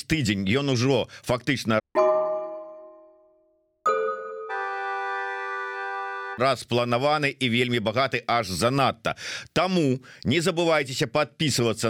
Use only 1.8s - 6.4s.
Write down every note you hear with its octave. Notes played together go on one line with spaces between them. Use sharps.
E4 F#4 D#5 G#5 C6 D6
A4 C5 D#6
G4 B4 G5 A5 D6